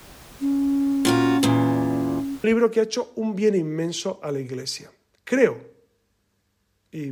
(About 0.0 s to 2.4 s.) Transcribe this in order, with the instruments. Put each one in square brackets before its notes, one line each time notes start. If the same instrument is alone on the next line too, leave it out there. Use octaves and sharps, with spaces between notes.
[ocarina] C#4
[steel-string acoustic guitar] A#2 F4 F#4
E2 A#2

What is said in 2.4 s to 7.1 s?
libro que ha hecho un bien inmenso a la Iglesia. Creo, y